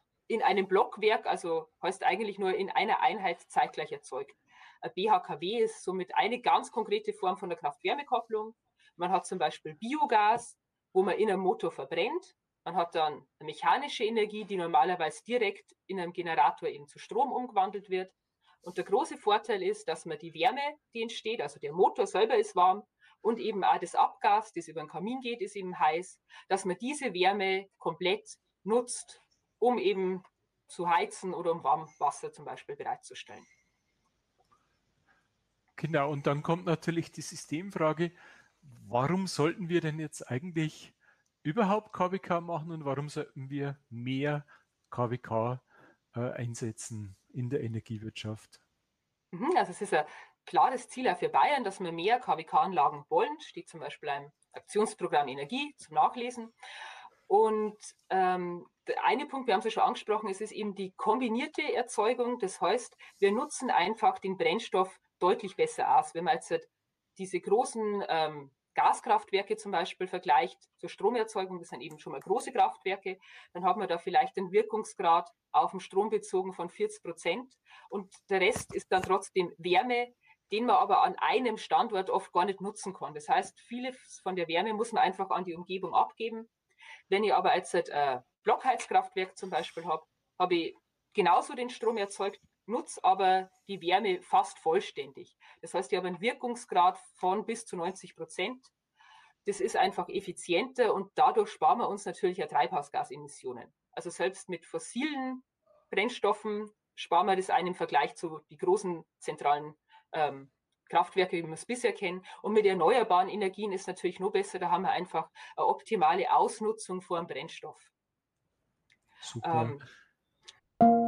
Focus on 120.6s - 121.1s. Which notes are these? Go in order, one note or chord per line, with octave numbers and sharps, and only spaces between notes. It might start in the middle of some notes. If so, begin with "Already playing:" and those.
A#3 F5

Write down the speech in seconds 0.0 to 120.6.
in einem Blockwerk, also heißt eigentlich nur in einer Einheit zeitgleich erzeugt. BHKW ist somit eine ganz konkrete Form von der Kraft-Wärme-Kopplung. Man hat zum Beispiel Biogas, wo man in einem Motor verbrennt. Man hat dann mechanische Energie, die normalerweise direkt in einem Generator eben zu Strom umgewandelt wird. Und der große Vorteil ist, dass man die Wärme, die entsteht, also der Motor selber ist warm und eben auch das Abgas, das über den Kamin geht, ist eben heiß, dass man diese Wärme komplett nutzt, um eben zu heizen oder um Warmwasser zum Beispiel bereitzustellen. Genau, und dann kommt natürlich die Systemfrage, warum sollten wir denn jetzt eigentlich überhaupt KWK machen und warum sollten wir mehr KWK äh, einsetzen in der Energiewirtschaft? Mhm, also es ist ein klares Ziel auch für Bayern, dass wir mehr KWK-Anlagen wollen. Steht zum Beispiel im Aktionsprogramm Energie zum Nachlesen. Und ähm, der eine Punkt, wir haben es ja schon angesprochen, es ist eben die kombinierte Erzeugung. Das heißt, wir nutzen einfach den Brennstoff deutlich besser aus. Wenn man jetzt diese großen ähm, Gaskraftwerke zum Beispiel vergleicht zur Stromerzeugung, das sind eben schon mal große Kraftwerke, dann hat man da vielleicht einen Wirkungsgrad auf den Strom bezogen von 40 Prozent und der Rest ist dann trotzdem Wärme, den man aber an einem Standort oft gar nicht nutzen kann. Das heißt, vieles von der Wärme muss man einfach an die Umgebung abgeben. Wenn ich aber jetzt ein äh, Blockheizkraftwerk zum Beispiel habe, habe ich genauso den Strom erzeugt, nutze aber die Wärme fast vollständig. Das heißt, ich habe einen Wirkungsgrad von bis zu 90 Prozent. Das ist einfach effizienter und dadurch sparen wir uns natürlich ja Treibhausgasemissionen. Also selbst mit fossilen Brennstoffen sparen wir das einen im Vergleich zu die großen zentralen ähm, Kraftwerke, wie wir es bisher kennen. Und mit erneuerbaren Energien ist natürlich noch besser. Da haben wir einfach eine optimale Ausnutzung vor dem Brennstoff. Super. Ähm,